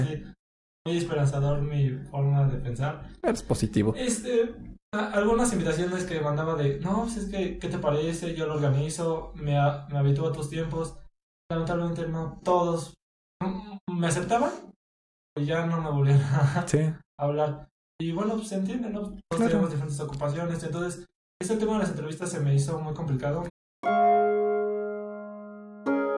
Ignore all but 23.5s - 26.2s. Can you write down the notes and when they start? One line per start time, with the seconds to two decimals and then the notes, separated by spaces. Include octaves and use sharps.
23.83 G#3 F5 C#6
25.86 C#4 G#4 A#4